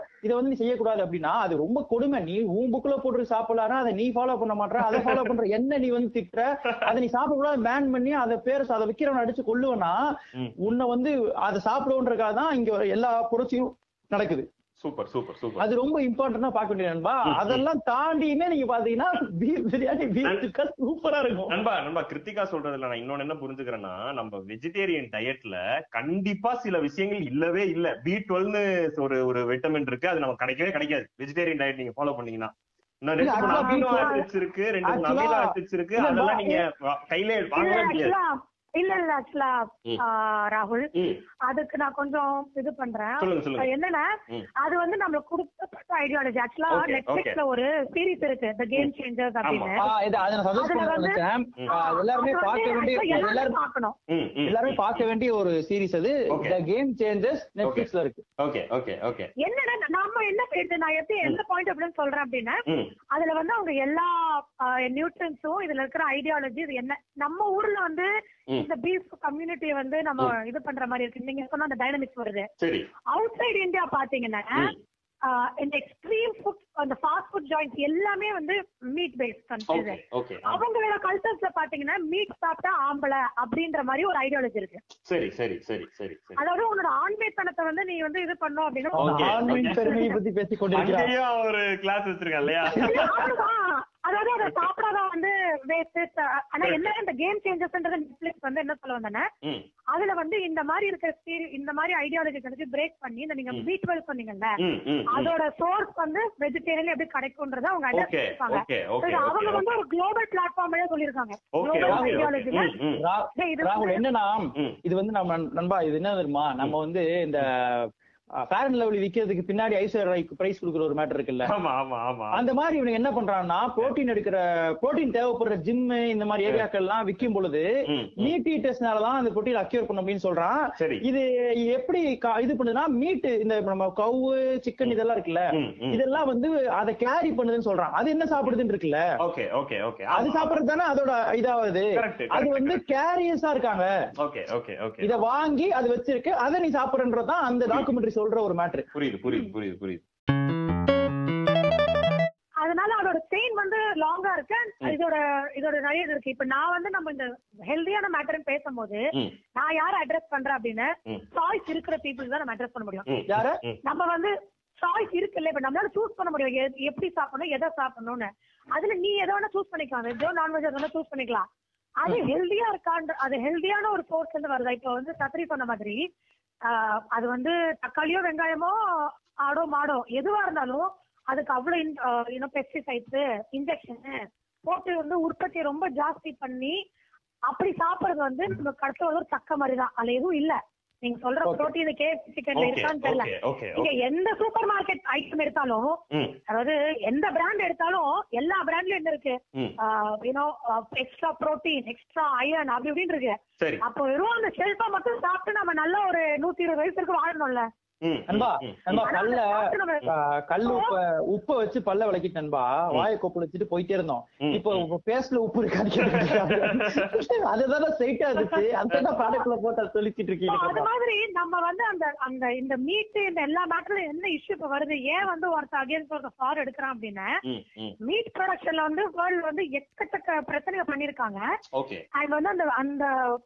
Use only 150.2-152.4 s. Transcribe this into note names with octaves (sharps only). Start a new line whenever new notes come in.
C#3
E3
F2
F2 C#4 C#5
C#3
E3
E3 D5
E5
D5
E2 E5
D5
E2 E5
D5
E5
E3 D5
E5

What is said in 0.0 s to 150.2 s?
இதை வந்து நீ செய்யக்கூடாது அப்படின்னா அது ரொம்ப கொடுமை. நீ உன் புக்ல போட்டு சாப்பிடலாம்னா அதை நீ ஃபாலோ பண்ண மாட்ற அதை ஃபாலோ பண்ற என்ன நீ வந்து திட்டுற. அதை நீ சாப்பிடக்கூடாது பேன் பண்ணி அதை பேர் அதை விக்கிறவன் அடிச்சு கொல்லுவனா ம். உன்னை வந்து அதை சாப்பிடுவோன்றக்காக தான் இங்க எல்லா புரட்சியும் நடக்குது. Super super super. அது ரொம்ப இம்பார்ட்டன்டா பார்க்க வேண்டிய நண்பா. அதெல்லாம் தாண்டியுமே நீங்க பாத்தீங்கன்னா பீஃப் பிரியாணி பீஃப் சூப்பரா இருக்கும். நண்பா நண்பா கிருத்திகா சொல்றதுல நான் இன்னொன்னு என்ன புரிஞ்சுக்கிறேன்னா நம்ம வெஜிடேரியன் டயட்ல கண்டிப்பா சில விஷயங்கள் இல்லவே இல்ல. பி டுவெல்னு ஒரு ஒரு விட்டமின் இருக்கு அது நமக்கு கிடைக்கவே கிடைக்காது. வெஜிடேரியன் டயட் நீங்க ஃபாலோ பண்ணீங்கன்னா. ரெண்டு அமினோ B12 ஆசிட்ஸ் இருக்கு ரெண்டு அமினோ ஆசிட்ஸ் இருக்கு அதெல்லாம் நீங்க கையிலே வாங்கவே முடியாது. இல்ல இல்ல ஆக்சுவலா. ராகுல். அதுக்கு நான் கொஞ்சம் இது பண்றேன். என்னன்னா. அது வந்து நம்மளுக்கு கொடுக்கப்பட்ட ஐடியாலஜி ஆக்சுவலா நெட்ஃபிளிக்ஸ்ல ஒரு சீரிஸ் இருக்கு த கேம் சேஞ்சர்ஸ் அப்படின்னு பார்க்க வேண்டிய எல்லாரும் பார்க்கணும். எல்லாருமே பார்க்க வேண்டிய ஒரு சீரிஸ் அது. த கேம் சேஞ்சஸ் நெட்ஃபிளிக்ஸ்ல இருக்கு ஓகே ஓகே ஓகே என்னன்னா நாம என்ன இது நான் எப்படி எந்த பாயிண்ட் அப்படின்னு சொல்றேன் அப்படின்னா அதுல வந்து அவங்க எல்லா நியூட்ரன்ஸும் இதுல இருக்கிற ஐடியாலஜி இது என்ன நம்ம ஊர்ல வந்து. இந்த பீஃப் கம்யூனிட்டி வந்து நம்ம இது பண்ற மாதிரி இருக்கு. நீங்க சொன்ன அந்த டைனமிக்ஸ் வருது. சரி. அவுட் சைடு இந்தியா பாத்தீங்கன்னா இந்த எக்ஸ்ட்ரீம் ஃபுட் அந்த ஃபாஸ்ட் ஃபுட் ஜாயின்ஸ் எல்லாமே வந்து மீட் பேஸ்ட் கண்ட்ரிஸ் அவங்களோட கல்ச்சர்ஸ்ல பாத்தீங்கன்னா மீட் சாப்பிட்டா ஆம்பளை அப்படின்ற மாதிரி ஒரு ஐடியாலஜி இருக்கு. சரி சரி சரி சரி அதாவது உன்னோட ஆண்மைத்தனத்தை வந்து நீ வந்து இது பண்ணும் அப்படின்னா ஒரு கிளாஸ் வச்சிருக்கேன் இல்லையா. அதாவது அதை சாப்பிடாதான் வந்து வேஸ்ட் ஆனா என்ன இந்த கேம் சேஞ்சஸ்ன்றது நெட்ஃபிளிக்ஸ் வந்து என்ன சொல்ல வந்தேன்னா அதுல வந்து இந்த மாதிரி இருக்கிற இந்த மாதிரி ஐடியாலஜி வந்து பிரேக் பண்ணி இந்த நீங்க பி டுவெல் சொன்னீங்கல்ல. அதோட சோர்ஸ் வந்து வெஜிடேரியன் எப்படி கிடைக்கும்ன்றத அவங்க okay, அவங்க வந்து ஒரு குளோபல் பிளாட்ஃபார்ம்லயே சொல்லிருக்காங்க. ஐடியாலஜில இது என்னன்னா. இது வந்து நம்ம நண்பா இது என்ன தெரியுமா? நம்ம வந்து இந்த ஃபேர் அண்ட் லவ்லி விக்கிறதுக்கு பின்னாடி ஐஸ்வர்யா பிரைஸ் கொடுக்குற ஒரு மேட்டர் இருக்குல்ல? அந்த மாதிரி இவனுங்க என்ன பண்றான்னா புரோட்டீன் எடுக்கிற புரோட்டீன் தேவைப்படுற ஜிம் இந்த மாதிரி ஏரியாக்கள் எல்லாம் விற்கும் பொழுது. மீட் ஈட்டர்ஸ்னாலதான் அந்த புரோட்டீன் அக்யூர் பண்ணும் அப்படின்னு சொல்றான். இது எப்படி இது பண்ணுதுன்னா மீட் இந்த நம்ம கவு சிக்கன் இதெல்லாம் இருக்குல்ல. இதெல்லாம் வந்து அதை கேரி பண்ணுதுன்னு சொல்றான். அது என்ன சாப்பிடுதுன்னு இருக்குல்ல? Okay okay okay. அது சாப்பிடுறது தானே அதோட இதாவது அது வந்து கேரியர்ஸா இருக்காங்க. Okay okay okay. இத வாங்கி அது வச்சிருக்கு. அதை நீ சாப்பிடுறதுதான் அந்த டாக்குமெண்ட்ரி சொல்ற ஒரு மேட்ரு புரியுது புரியுது புரியுது புரியுது.